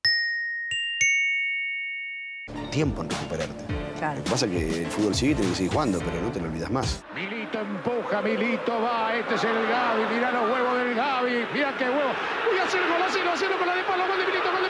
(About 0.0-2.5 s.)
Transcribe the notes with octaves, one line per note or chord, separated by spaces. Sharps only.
A#6
F7
C#7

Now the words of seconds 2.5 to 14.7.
tiempo en recuperarte. Claro. Lo que pasa es que el fútbol sigue y tiene que seguir jugando, pero no te lo olvidas más. Milito empuja, Milito va, este es el Gaby, mirá los huevos del Gaby, mirá qué huevo. Voy a hacer gol, hacerlo, hacerlo con la de palo, gol de Milito, gol de